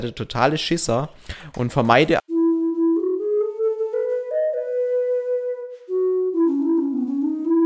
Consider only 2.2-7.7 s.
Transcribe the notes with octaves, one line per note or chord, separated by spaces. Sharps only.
E4
E4
G#4
F#4
G#4
A4
A4
A4
B4
B4
D#5
B4
F#4
E4
C#4
E4
C#4
B3
C#4
D#4
E4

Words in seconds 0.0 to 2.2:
der totale Schisser und vermeide